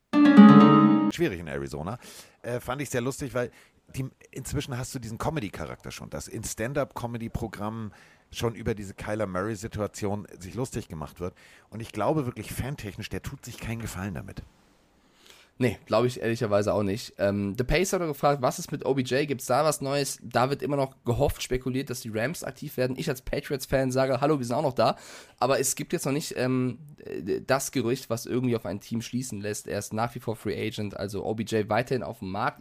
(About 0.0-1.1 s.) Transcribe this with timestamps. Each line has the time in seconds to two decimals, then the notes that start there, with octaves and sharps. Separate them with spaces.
0.13 D4
0.25 C#4
0.37 G#3
0.49 D3
0.60 D#4